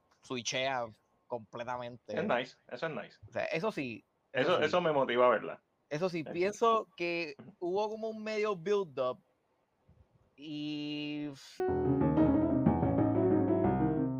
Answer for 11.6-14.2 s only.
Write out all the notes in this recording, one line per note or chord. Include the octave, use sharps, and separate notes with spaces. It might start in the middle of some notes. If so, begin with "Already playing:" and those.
Already playing: F#4
E1
C#3
D#2
E1 D#4
C#4
E1 D#4
E4
C3 D#4
E2
A1 C#4
A1 D#4
F#3 E4
F#4
G#2 D#4
C#4
F#3 E4
C2
D#3
C3